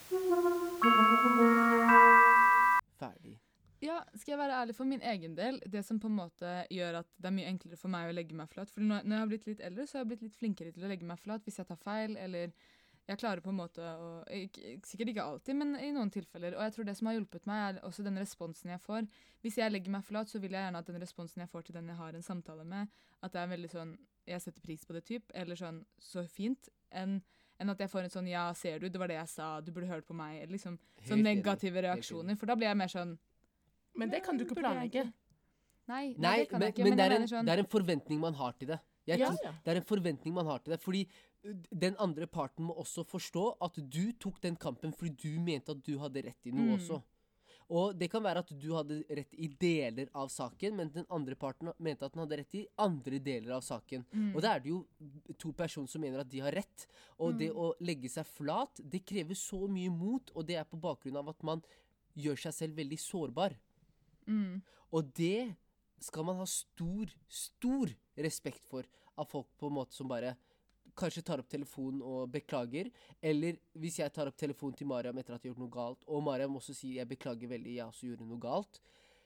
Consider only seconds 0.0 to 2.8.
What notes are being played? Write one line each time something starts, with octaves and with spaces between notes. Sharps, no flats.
F#4
F4
F4
A#3 C#6 E6 G#6 C#7 F7
A3
A#3
B3
A#3
B5 D6 G6 B6 E7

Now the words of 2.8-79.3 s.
ferdig? ja, skal jeg være ærlig for min egen del, det som på en måte gjør at det er mye enklere for meg å legge meg flat For når jeg har blitt litt eldre, så har jeg blitt litt flinkere til å legge meg flat hvis jeg tar feil, eller jeg klarer på en måte å ikke, Sikkert ikke alltid, men i noen tilfeller. Og jeg tror det som har hjulpet meg, er også den responsen jeg får. Hvis jeg legger meg flat, så vil jeg gjerne at den responsen jeg får til den jeg har en samtale med, at det er veldig sånn Jeg setter pris på det, type. eller sånn så fint, enn en at jeg får en sånn Ja, ser du, det var det jeg sa, du burde hørt på meg, eller liksom sånn negative reaksjoner. For da blir jeg mer sånn Men det kan du ikke planlegge. Nei, nei, Nei, det kan men, jeg ikke. men Men, det, er en, sånn det er en forventning man har til det. Jeg Ja, ja. Det er en forventning man har til deg. Fordi uh, den andre parten må også forstå at du tok den kampen fordi du mente at du hadde rett i Mm. noe også. Og det kan være at du hadde rett i deler av saken, men den andre parten mente at den hadde rett i andre deler av saken. Mm. Og da er det jo to personer som mener at de har rett. Og det Mm. å legge seg flat, det krever så mye mot, og det er på bakgrunn av at man gjør seg selv veldig sårbar. Mm. Og det skal man ha stor, stor respekt for av folk på en måte som bare kanskje tar opp telefonen og beklager. Eller hvis jeg tar opp telefonen til Mariam etter at jeg har gjort noe galt, og Mariam også sier 'jeg beklager veldig, jeg også gjorde noe galt',